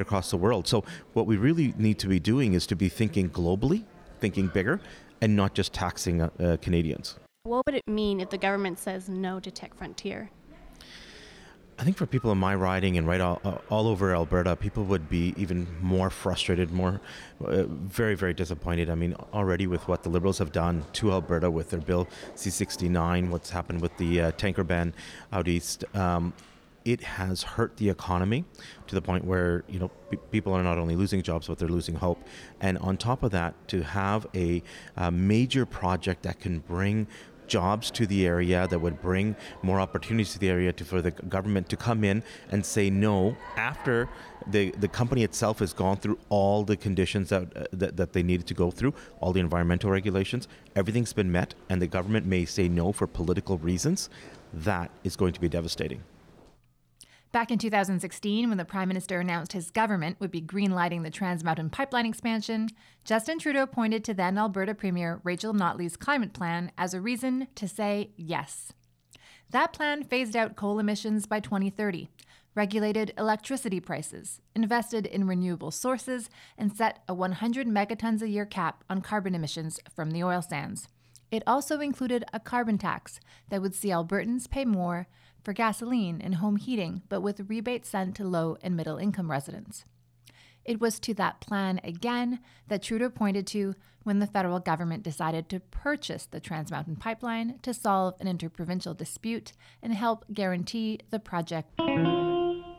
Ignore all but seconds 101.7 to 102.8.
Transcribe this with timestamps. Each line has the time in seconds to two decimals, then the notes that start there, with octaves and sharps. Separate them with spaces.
101.79 E4
101.88 C#4
101.96 E3
102.05 F4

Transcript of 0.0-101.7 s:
across the world. So what we really need to be doing is to be thinking globally, thinking bigger, and not just taxing uh, uh, Canadians. What would it mean if the government says no to Teck Frontier? I think for people in my riding and right all, all over Alberta, people would be even more frustrated, more uh, very, very disappointed. I mean, already with what the Liberals have done to Alberta with their Bill C69, what's happened with the uh, tanker ban out east. Um, it has hurt the economy to the point where you know p- people are not only losing jobs but they're losing hope and on top of that to have a, a major project that can bring jobs to the area, that would bring more opportunities to the area to, for the government to come in and say no after the, the company itself has gone through all the conditions that, uh, that, that they needed to go through, all the environmental regulations, everything's been met, and the government may say no for political reasons. That is going to be devastating. Back in 2016, when the Prime Minister announced his government would be greenlighting the Trans Mountain Pipeline expansion, Justin Trudeau pointed to then Alberta Premier Rachel Notley's climate plan as a reason to say yes. That plan phased out coal emissions by 2030, regulated electricity prices, invested in renewable sources, and set a 100 megatons a year cap on carbon emissions from the oil sands. It also included a carbon tax that would see Albertans pay more for gasoline and home heating, but with rebates sent to low and middle income residents. It was to that plan again that Trudeau pointed to when the federal government decided to purchase the Trans Mountain Pipeline to solve an interprovincial dispute and help guarantee the project